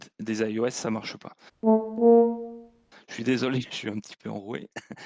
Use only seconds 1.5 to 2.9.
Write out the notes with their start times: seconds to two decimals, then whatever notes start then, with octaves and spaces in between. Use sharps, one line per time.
1.64 A3
2.00 A#3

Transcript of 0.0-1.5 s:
des iOS, ça marche pas.